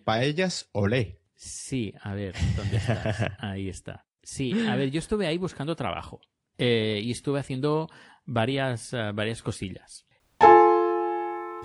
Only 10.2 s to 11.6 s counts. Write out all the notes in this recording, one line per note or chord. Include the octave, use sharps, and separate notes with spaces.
F4 A4 G#5 A5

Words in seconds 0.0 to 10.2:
paellas olé. Sí, a ver, ¿dónde estás? Ahí está. Sí, a ver, yo estuve ahí buscando trabajo eh, y estuve haciendo varias, eh, varias cosillas.